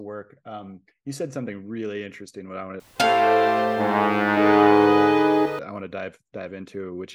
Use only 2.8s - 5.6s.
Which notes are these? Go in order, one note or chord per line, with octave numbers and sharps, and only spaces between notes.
A2 A3 G4 C5 F5
G#2
D3 D#4 G#4 B4 D#5